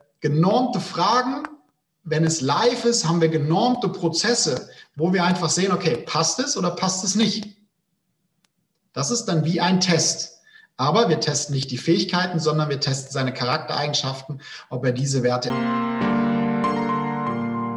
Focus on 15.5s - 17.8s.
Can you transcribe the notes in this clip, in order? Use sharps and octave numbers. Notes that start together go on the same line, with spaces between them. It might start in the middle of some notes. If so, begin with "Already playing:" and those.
Already playing: C3 A#3 C6
D3 G3 A#3
D3 A#3 C6
A#5
C6
A#2 G3 A#3 C6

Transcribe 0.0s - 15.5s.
genormte Fragen. Wenn es live ist, haben wir genormte Prozesse, wo wir einfach sehen, okay, passt es oder passt es nicht? Das ist dann wie ein Test. Aber wir testen nicht die Fähigkeiten, sondern wir testen seine Charaktereigenschaften, ob er diese Werte